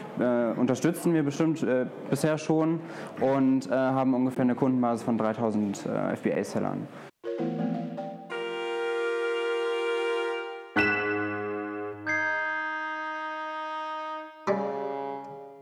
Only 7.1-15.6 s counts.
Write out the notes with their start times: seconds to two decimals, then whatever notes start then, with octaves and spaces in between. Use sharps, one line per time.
7.24 F4 A#4 C#5
7.38 E3 A3 B3 E4 A#4 C5
7.58 F3 A3 B3 C4
7.74 F5
7.97 D5 G5
8.31 F4 G4 A#4
10.76 G#2 F#6 B6 E7
12.07 D#4 G6 G#6 C7
14.47 C#3 G3 G#3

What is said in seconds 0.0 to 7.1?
äh, unterstützen wir bestimmt äh, bisher schon und äh, haben ungefähr eine Kundenbasis von 3000 äh, FBA-Sellern,